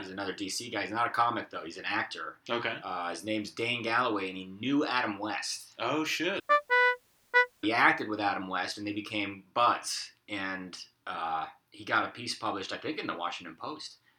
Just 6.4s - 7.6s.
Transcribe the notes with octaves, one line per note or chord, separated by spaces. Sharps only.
D5
B4
B4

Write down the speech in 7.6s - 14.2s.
He acted with Adam West, and they became buds. And uh, he got a piece published, I think, in the Washington Post